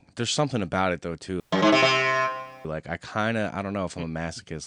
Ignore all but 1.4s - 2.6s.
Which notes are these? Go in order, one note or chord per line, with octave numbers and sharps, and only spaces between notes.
F#2
G#2
C3
C3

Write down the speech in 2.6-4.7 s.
Like I kind of, I don't know if I'm a masochist.